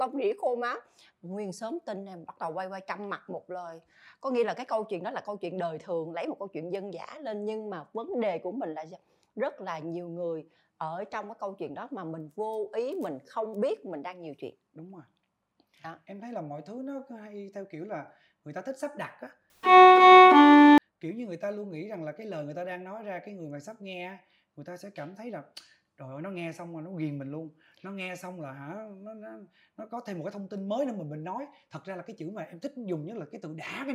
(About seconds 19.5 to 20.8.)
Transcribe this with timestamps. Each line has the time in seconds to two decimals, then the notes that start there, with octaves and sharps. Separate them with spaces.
19.65 F#4
19.99 F#4
20.33 D4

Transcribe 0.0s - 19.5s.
tông đĩa khô máu. Nguyên sớm tin em bắt đầu quay quay trăm mặt một lời. Có nghĩa là cái câu chuyện đó là câu chuyện đời thường lấy một câu chuyện dân giả lên nhưng mà vấn đề của mình là rất là nhiều người ở trong cái câu chuyện đó mà mình vô ý mình không biết mình đang nhiều chuyện. Đúng rồi. Đó. em thấy là mọi thứ nó hay theo kiểu là người ta thích sắp đặt á.